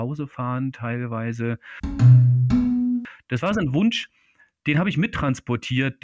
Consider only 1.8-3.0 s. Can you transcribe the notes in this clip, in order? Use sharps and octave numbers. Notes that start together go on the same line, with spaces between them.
C#4
B2
B3